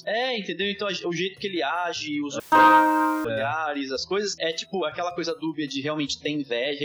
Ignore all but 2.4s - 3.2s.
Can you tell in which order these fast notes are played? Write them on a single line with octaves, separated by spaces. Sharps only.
D#4 C5 A#4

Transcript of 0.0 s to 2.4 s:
É, entendeu? Então o jeito que ele age, os É.